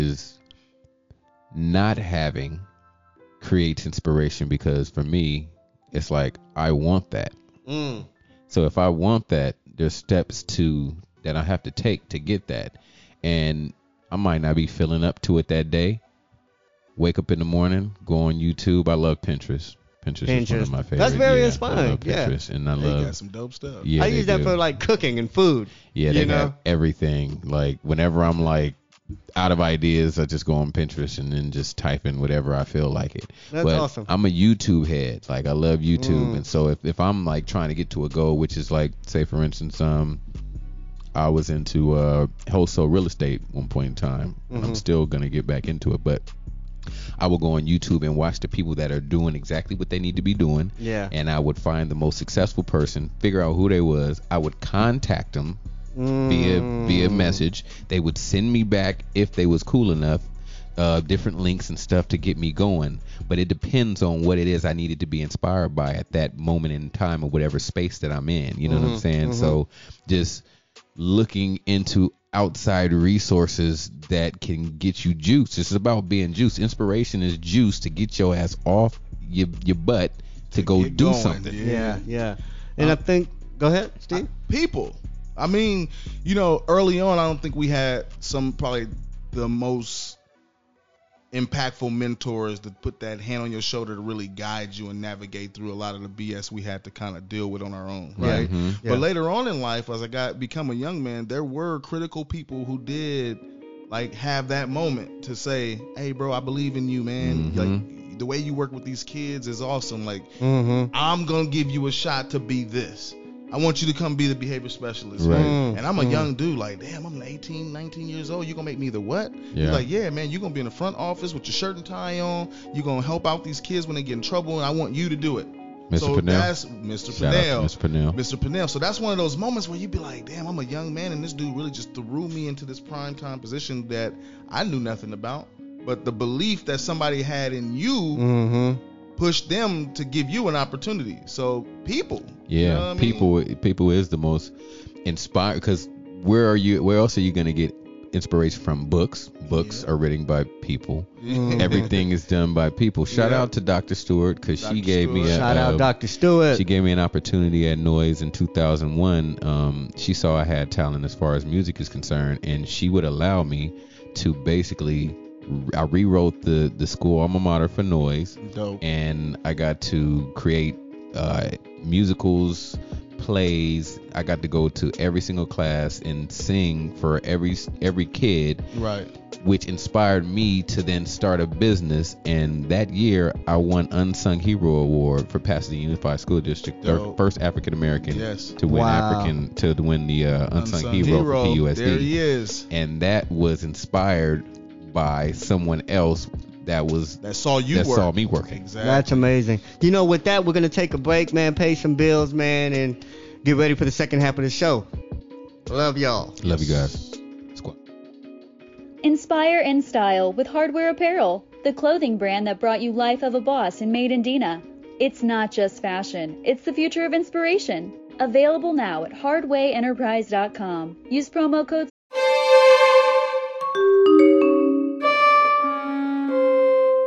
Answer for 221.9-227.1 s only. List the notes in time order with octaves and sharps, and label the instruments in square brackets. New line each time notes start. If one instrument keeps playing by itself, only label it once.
[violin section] C5 D5 A5
[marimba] C#6
G4
D#4
C#5
C#4
[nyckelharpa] D5
C#4
C5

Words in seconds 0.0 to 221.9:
is not having creates inspiration. Because for me, it's like I want that. mm, So if I want that, there's steps to that I have to take to get that, and I might not be feeling up to it that day. Wake up in the morning, go on YouTube. I love Pinterest. Pinterest, is one of my favorite. That's very yeah, I inspiring, love yeah. Pinterest, and I They love. got some dope stuff. Yeah, I use that do. for like cooking and food. Yeah, you they know? have everything. Like whenever I'm like out of ideas, I just go on Pinterest and then just type in whatever I feel like it. That's but awesome. I'm a YouTube head. Like I love YouTube, Mm. and so if, if I'm like trying to get to a goal, which is like say for instance, um, I was into uh wholesale real estate one point in time. and I'm still gonna get back into it, but I will go on YouTube and watch the people that are doing exactly what they need to be doing Yeah. and I would find the most successful person, figure out who they was. I would contact them via via Mm. message. They would send me back if they was cool enough, uh, different links and stuff to get me going. But it depends on what it is I needed to be inspired by at that moment in time or whatever space that I'm in. You know what I'm Mhm, saying? So just looking into outside resources that can get you juice. It's about being juice. Inspiration is juice to get your ass off your your butt to, To go do going, something. yeah. Yeah, yeah. And I Uh, think, go ahead, Steve. people. I mean, you know, early on, I don't think we had some probably the most impactful mentors that put that hand on your shoulder to really guide you and navigate through a lot of the BS we had to kind of deal with on our own, right? Mhm. Yeah. But later on in life, as I got become a young man, there were critical people who did like have that moment to say, "Hey, bro, I believe in you, man. Mhm. Like the way you work with these kids is awesome. Like Mm-hmm. I'm gonna give you a shot to be this. I want you to come be the behavior specialist. Right. Mm, And I'm a mm. young dude, like, damn, I'm 18, 19 years old. You're gonna make me the what? Yeah. He's like, yeah, man, you're gonna be in the front office with your shirt and tie on. You're gonna help out these kids when they get in trouble, and I want you to do it. Mr. So Pennell. that's Mr. Shout Pennell. Mr. Pennell. Mr. Pennell. So that's one of those moments where you'd be like, damn, I'm a young man, and this dude really just threw me into this prime time position that I knew nothing about. But the belief that somebody had in you Mm-hmm. Pushed them to give you an opportunity. So people, Yeah, you know what I mean? people people is the most inspired because where are you? Where else are you gonna get inspiration from? Books. Books Yeah. are written by people. Mhm. Everything is done by people. Shout Yeah. out to Dr. Stewart because she Dr. gave me a Shout a- out Dr. Stewart. She gave me an opportunity at Noise in 2001. Um, she saw I had talent as far as music is concerned, and she would allow me to basically I rewrote the the school alma mater for noise, Dope. and I got to create uh, musicals, plays. I got to go to every single class and sing for every every kid, Right. which inspired me to then start a business. And that year, I won Unsung Hero Award for Pasadena Unified School District, the Dope. first African American Yes. to win Wow. African to win the uh, Unsung, Hero, for PUSD There he is. and that was inspired by someone else that was That saw you that work. saw me working. Exactly. That's amazing. You know, with that, we're gonna take a break, man. Pay some bills, man, and get ready for the second half of the show. Love y'all. Love you guys. Squad. Inspire in style with Hardway Apparel, the clothing brand that brought you Life of a Boss and Made in Dina. It's not just fashion, it's the future of inspiration. Available now at hardwayenterprise.com. Use promo code